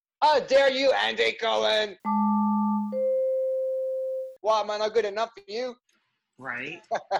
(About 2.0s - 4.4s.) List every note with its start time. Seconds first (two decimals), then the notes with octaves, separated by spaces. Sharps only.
2.05 G#3 A5 D6
2.92 C5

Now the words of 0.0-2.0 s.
How dare you, Andy Cohen?